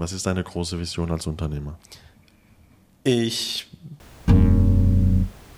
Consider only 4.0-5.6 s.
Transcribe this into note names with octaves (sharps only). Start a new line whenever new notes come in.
E1 F#2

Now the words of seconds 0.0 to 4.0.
Was ist deine große Vision als Unternehmer? Ich